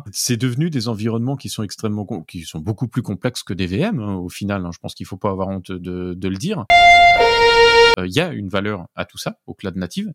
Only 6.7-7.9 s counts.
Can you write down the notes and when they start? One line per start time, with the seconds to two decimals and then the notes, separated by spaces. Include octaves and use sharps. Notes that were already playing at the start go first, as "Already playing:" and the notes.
Already playing: F5
7.18 A#4